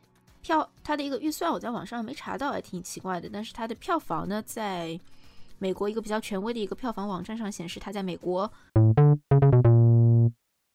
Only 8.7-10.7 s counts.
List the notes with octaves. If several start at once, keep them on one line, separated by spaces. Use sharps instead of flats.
A2
D3
C#3
C#3
B2
A#2